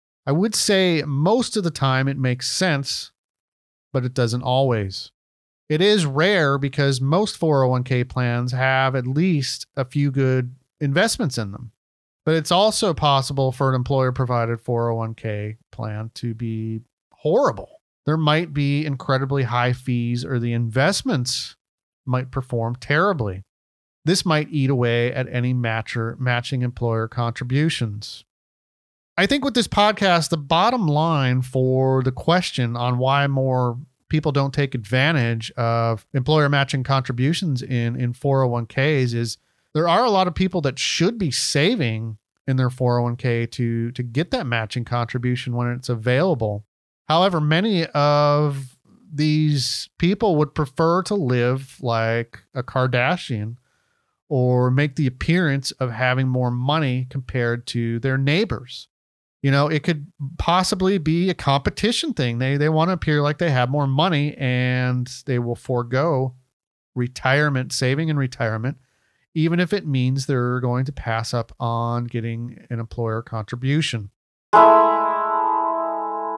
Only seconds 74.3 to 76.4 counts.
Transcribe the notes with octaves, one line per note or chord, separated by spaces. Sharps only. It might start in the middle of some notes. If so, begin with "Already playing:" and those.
G#3 A3 E4 E5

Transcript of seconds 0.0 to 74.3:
I would say most of the time it makes sense, but it doesn't always. It is rare because most 401k plans have at least a few good investments in them. But it's also possible for an employer provided 401k plan to be horrible. There might be incredibly high fees, or the investments might perform terribly. This might eat away at any matcher, matching employer contributions. I think with this podcast, the bottom line for the question on why more people don't take advantage of employer matching contributions in, in 401ks is there are a lot of people that should be saving in their 401k to to get that matching contribution when it's available. However, many of these people would prefer to live like a Kardashian or make the appearance of having more money compared to their neighbors. You know, it could possibly be a competition thing. They they want to appear like they have more money and they will forego retirement, saving and retirement even if it means they're going to pass up on getting an employer contribution.